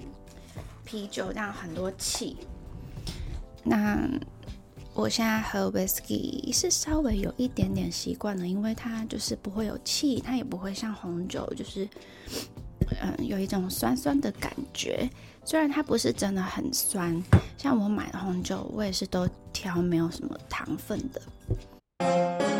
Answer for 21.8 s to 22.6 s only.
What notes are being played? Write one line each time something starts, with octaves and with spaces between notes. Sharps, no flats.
F3 C4
G#3 C#4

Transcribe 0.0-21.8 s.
啤酒这样很多气，那 我现在喝 whisky 是稍微有一点点习惯了，因为它就是不会有气，它也不会像红酒就是 嗯有一种酸酸的感觉。虽然它不是真的很酸，像我买的红酒，我也是都挑没有什么糖分的。